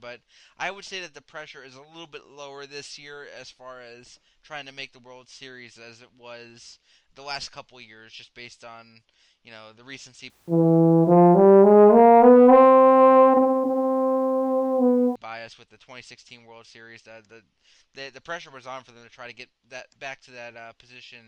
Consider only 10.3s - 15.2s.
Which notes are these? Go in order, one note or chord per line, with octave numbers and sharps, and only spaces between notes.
E3
F3
G3
G#3
A#3
B3
C4
C4
C4
B3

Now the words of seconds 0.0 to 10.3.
but I would say that the pressure is a little bit lower this year as far as trying to make the World Series as it was the last couple years, just based on you know the recency